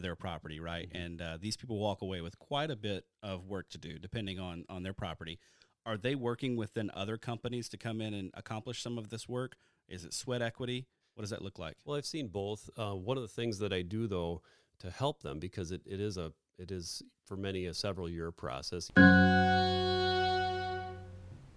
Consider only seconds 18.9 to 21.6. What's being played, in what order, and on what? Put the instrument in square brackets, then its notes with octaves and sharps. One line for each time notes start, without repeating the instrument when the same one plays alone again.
[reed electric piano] F#2 C5 [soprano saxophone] F#4 [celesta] F#6 G#6